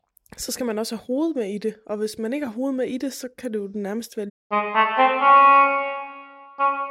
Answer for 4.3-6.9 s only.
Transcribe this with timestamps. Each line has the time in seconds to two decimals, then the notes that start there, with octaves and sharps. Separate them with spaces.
4.52 G#3
4.75 A3
4.98 C4
5.21 C#4
6.59 C#4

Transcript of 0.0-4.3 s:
så skal man også have hovedet med i det. Og hvis man ikke har hovedet med i det, så kan det jo nærmest være